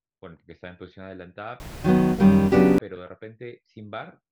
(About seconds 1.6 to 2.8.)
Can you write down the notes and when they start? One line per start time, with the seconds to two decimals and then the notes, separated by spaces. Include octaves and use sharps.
1.84 D#3 F#3 B3
2.18 F#2 D#3 G3 A#3
2.52 C#3 F#3 B3 D4 G4